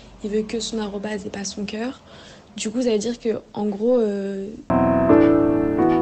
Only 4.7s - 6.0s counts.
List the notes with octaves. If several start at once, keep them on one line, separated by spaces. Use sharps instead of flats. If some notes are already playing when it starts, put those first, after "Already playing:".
Already playing: E2 B2 F#3 C4 E4
A2 E3 A3 D4 A4
E3 B3 F#4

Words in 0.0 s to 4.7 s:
il veut que son arrobase et pas son cœur, du coup ça veut dire que en gros euh,